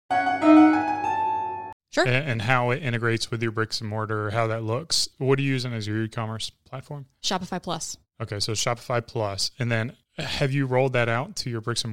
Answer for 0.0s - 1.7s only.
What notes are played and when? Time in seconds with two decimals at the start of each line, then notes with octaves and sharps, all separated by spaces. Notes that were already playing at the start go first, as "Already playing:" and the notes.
0.11 C#4 F#5
0.26 F#5
0.41 D#4 E5
0.56 F#5
0.73 G#5
0.88 G#5
1.04 A5